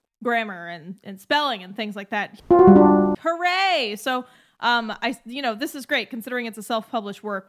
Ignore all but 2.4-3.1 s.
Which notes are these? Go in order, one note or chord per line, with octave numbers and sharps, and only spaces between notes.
F4
F#4
G3
D4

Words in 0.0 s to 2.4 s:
grammar and, and spelling and things like that.